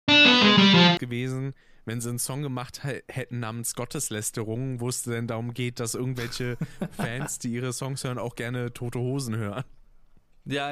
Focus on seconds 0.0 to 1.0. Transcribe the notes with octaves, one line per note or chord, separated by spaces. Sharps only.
D4
B3
G#3
G3
F3